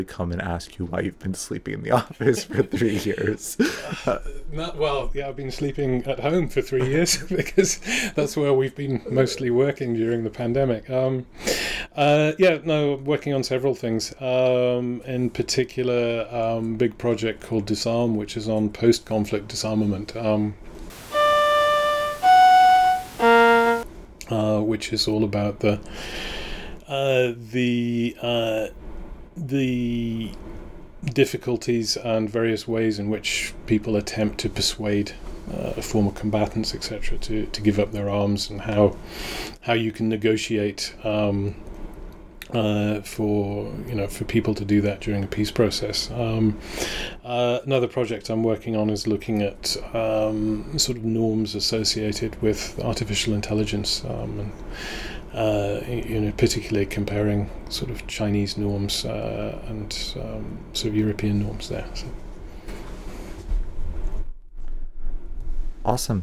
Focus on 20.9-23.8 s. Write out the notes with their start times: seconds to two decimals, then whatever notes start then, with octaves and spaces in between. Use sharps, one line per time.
21.13 D5
22.23 F#5
23.20 A#3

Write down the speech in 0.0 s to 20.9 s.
come and ask you why you've been sleeping in the office for three years. Uh, not well. Yeah, I've been sleeping at home for three years because that's where we've been mostly working during the pandemic. Um, uh, yeah, no, working on several things. Um, in particular, um, big project called Disarm, which is on post-conflict disarmament. Um,